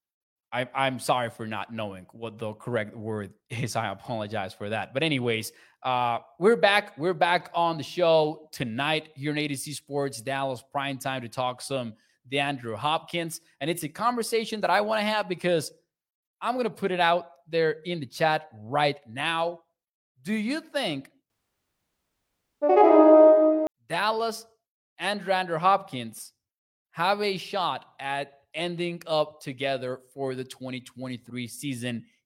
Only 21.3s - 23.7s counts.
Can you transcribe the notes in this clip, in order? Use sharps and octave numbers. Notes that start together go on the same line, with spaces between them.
D4
F#4
G#4
E4
D#4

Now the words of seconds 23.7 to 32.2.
Dallas and DeAndre Hopkins have a shot at ending up together for the 2023 season?